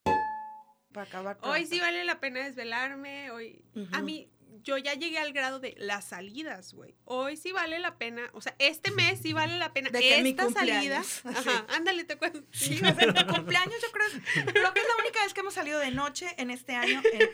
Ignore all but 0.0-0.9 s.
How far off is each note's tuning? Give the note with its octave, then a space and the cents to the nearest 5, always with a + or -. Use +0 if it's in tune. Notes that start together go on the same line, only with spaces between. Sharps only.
A5 -30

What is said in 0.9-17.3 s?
Para acabar. Hoy sí vale la pena desvelarme. Hoy. A mí, yo ya llegué al grado de las salidas, güey. Hoy sí vale la pena, o sea, este mes sí vale la pena. De esta salida. Ajá, ándale, te cuento. Sí, o sea, tu cumpleaños, yo creo, creo que es la única vez que hemos salido de noche en este año en